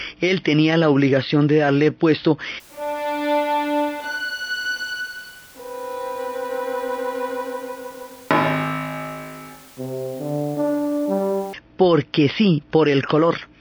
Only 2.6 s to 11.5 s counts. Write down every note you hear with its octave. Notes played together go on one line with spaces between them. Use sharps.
D4
F#6
C4 B4
G#1
C3
D3
D4
G3